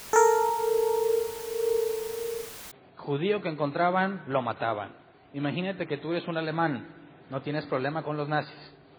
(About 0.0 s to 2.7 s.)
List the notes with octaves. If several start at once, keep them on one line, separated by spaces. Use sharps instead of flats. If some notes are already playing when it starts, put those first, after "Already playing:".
A4 A#4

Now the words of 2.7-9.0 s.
Judío que encontraban, lo mataban. Imagínate que tú eres un alemán, no tienes problema con los nazis,